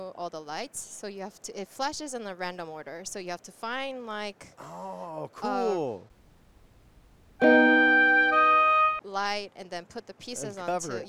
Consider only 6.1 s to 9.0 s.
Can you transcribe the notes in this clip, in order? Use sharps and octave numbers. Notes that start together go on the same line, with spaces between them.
B3 D#4 G5
D#5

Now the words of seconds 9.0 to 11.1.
light and then put the pieces And onto it.